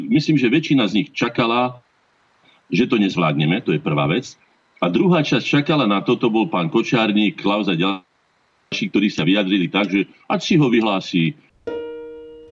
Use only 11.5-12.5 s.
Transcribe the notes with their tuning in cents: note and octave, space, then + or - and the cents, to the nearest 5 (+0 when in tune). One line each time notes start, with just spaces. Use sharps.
D#4 +0 A#4 +15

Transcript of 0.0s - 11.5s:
Myslím, že väčšina z nich čakala, že to nezvládneme, to je prvá vec. A druhá časť čakala na to, to bol pán Kočárnik, Klaus a ďalší, ktorí sa vyjadrili tak, že ať si ho vyhlási,